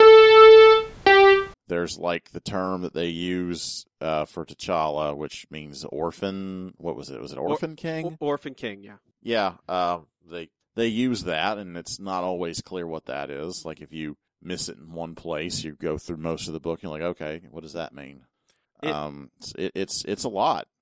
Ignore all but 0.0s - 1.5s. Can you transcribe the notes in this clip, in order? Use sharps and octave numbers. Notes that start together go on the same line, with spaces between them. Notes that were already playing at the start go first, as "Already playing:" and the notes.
Already playing: A4
G4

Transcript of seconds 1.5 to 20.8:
There's like the term that they use uh, for T'Challa, which means orphan. What was it? Was it orphan king? Or- Orphan King, yeah. Yeah, uh, they they use that, and it's not always clear what that is. Like if you miss it in one place, you go through most of the book, and you're like, okay, what does that mean? It- um, it's, it, it's it's a lot.